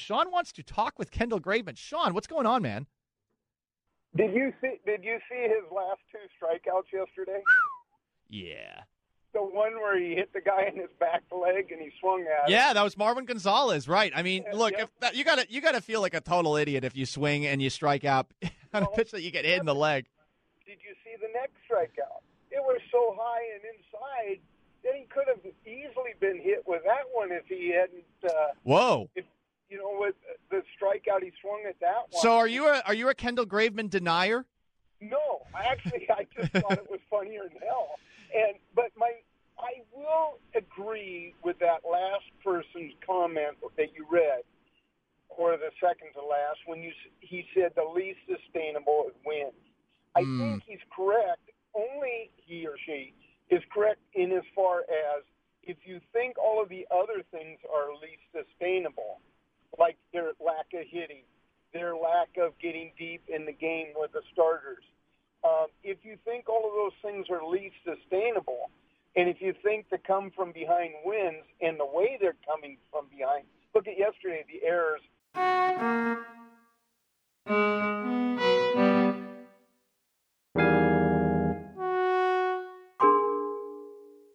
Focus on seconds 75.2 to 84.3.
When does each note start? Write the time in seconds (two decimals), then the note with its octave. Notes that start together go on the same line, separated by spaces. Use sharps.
75.37 F#4
75.80 A#3
77.48 G#3
78.01 B3
78.38 F#3 B4
78.73 G3 B3
80.55 E2 D#3 G3 F5 G#5
81.78 F#4
83.00 D4 G#4 A#4 G#5 C6 D6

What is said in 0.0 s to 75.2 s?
Sean wants to talk with Kendall Graveman. Sean, what's going on, man? Did you see did you see his last two strikeouts yesterday? Yeah. The one where he hit the guy in his back leg and he swung at him. Yeah, that was Marvin Gonzalez, right? I mean, look, yep. if that, you got to you got to feel like a total idiot if you swing and you strike out on a pitch that you get hit in the leg. Did you see the next strikeout? It was so high and inside that he could have easily been hit with that one if he hadn't uh Whoa. if you know with the strikeout he swung at that one. So are you a are you a Kendall Graveman denier? No, actually, I just thought it was funnier than hell. And but my, I will agree with that last person's comment that you read, or the second to last, when you he said the least sustainable is wins. I hmm. think he's correct. Only he or she is correct in as far as if you think all of the other things are least sustainable, like their lack of hitting, their lack of getting deep in the game with the starters. Um, if you think all of those things are least sustainable, and if you think the come from behind wins and the way they're coming from behind, look at yesterday, the errors,